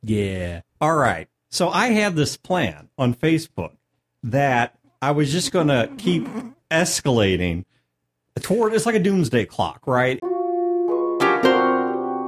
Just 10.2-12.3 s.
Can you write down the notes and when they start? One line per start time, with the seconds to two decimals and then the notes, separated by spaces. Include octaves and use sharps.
10.22 F4 F#4
10.88 G#3 B4 C#6
11.20 F3 F#3 C#4 G4 A#4 B5
11.43 B3 C4 D4 F#4 A#4 C5 D6
11.87 G4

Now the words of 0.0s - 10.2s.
Yeah. All right. So I had this plan on Facebook that I was just going to keep escalating toward it's like a doomsday clock, right?